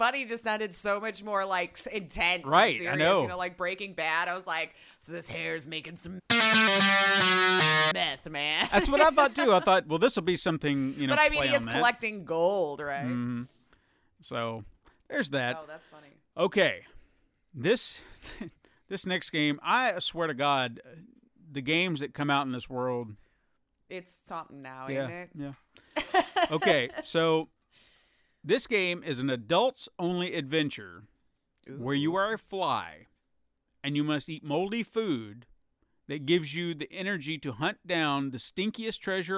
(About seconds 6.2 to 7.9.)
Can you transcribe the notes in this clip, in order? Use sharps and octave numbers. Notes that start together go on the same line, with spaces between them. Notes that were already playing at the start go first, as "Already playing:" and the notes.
A#3
A3
A3
G3
G3
F#3
D#3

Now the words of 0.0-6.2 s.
Bunny just sounded so much more like intense. Right, I know. You know, like Breaking Bad. I was like, so this hair's making some